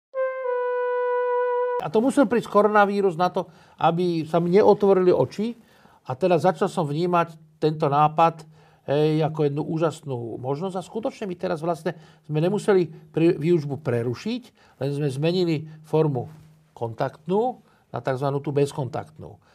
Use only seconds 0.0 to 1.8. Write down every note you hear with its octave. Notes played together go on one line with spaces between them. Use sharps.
C5
B4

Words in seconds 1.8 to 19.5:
A to musel prísť koronavírus na to, aby sa mi neotvorili oči a teda začal som vnímať tento nápad hej, ako jednu úžasnú možnosť a skutočne my teraz vlastne sme nemuseli pri, výučbu prerušiť, len sme zmenili formu kontaktnú na tzv. tú bezkontaktnú.